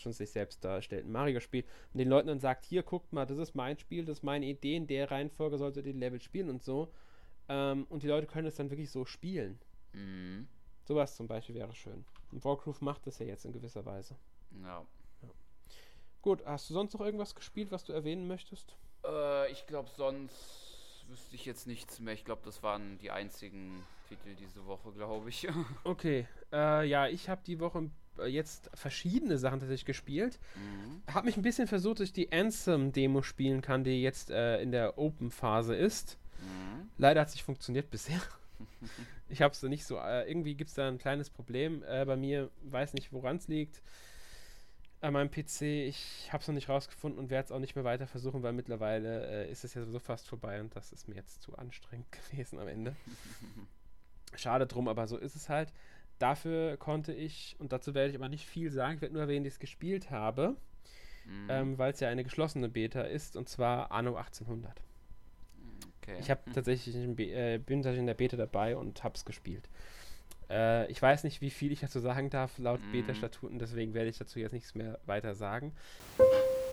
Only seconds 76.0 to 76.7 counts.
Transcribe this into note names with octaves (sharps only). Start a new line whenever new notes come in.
C5